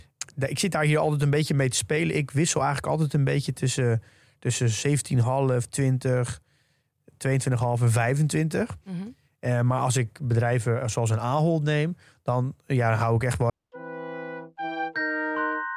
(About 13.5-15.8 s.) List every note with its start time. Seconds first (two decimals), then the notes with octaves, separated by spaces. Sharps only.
13.75 E3 C4 B4
14.59 E3 G5
14.96 D#4 A#4 G6 A#6
15.35 A#5 C6 F#6